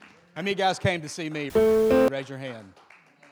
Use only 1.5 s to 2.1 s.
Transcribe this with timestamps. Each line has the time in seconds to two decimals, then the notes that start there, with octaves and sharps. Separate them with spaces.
1.55 A3
1.91 C4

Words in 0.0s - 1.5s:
How many guys came to see me?